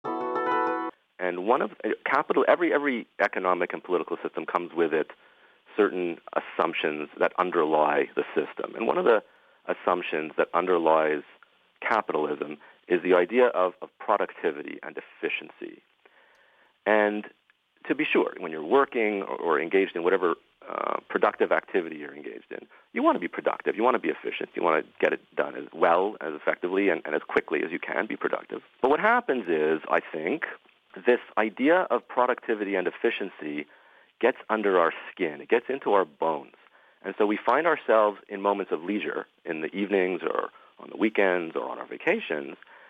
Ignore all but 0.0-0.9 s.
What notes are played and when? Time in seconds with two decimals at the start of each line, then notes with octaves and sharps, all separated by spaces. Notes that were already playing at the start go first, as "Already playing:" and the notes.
0.04 F#3 B3 E4 A4
0.21 F#4
0.35 A4
0.46 B4
0.51 A4
0.67 B4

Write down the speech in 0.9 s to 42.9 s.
And one of uh, capital, every every economic and political system comes with it certain assumptions that underlie the system. And one of the assumptions that underlies capitalism is the idea of, of productivity and efficiency. And to be sure, when you're working or, or engaged in whatever uh, productive activity you're engaged in, you want to be productive. You want to be efficient. You want to get it done as well, as effectively, and, and as quickly as you can be productive. But what happens is, I think, this idea of productivity and efficiency gets under our skin. It gets into our bones. And so we find ourselves in moments of leisure in the evenings or on the weekends or on our vacations.